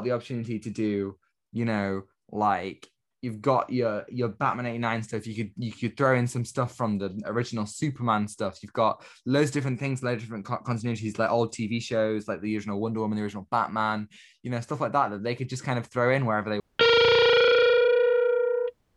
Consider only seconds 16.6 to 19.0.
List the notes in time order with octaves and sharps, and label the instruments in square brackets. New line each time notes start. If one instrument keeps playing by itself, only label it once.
[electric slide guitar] A#4 B4